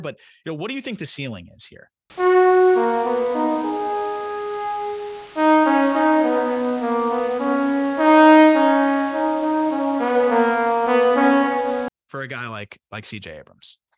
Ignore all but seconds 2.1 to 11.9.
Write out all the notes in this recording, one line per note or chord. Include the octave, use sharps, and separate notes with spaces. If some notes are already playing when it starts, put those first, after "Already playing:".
F#4
A#3
B3
D#4
G#4
D#4
C#4
D#4
B3
A#3
B3
C#4
D#4
C#4
D#4
D#4
C#4
B3
A#3
B3
C#4
B3